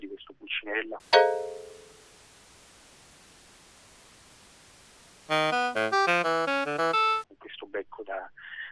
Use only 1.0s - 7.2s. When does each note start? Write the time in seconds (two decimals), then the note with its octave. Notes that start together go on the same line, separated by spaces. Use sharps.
1.13 G#4 A4 C5 D#5 F5 A#5
5.30 D#3
5.52 B3
5.75 A2
5.92 G4
6.07 F3
6.24 E3
6.47 C#4
6.66 D3
6.78 E3
6.93 A4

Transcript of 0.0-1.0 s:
di questo Pulcinella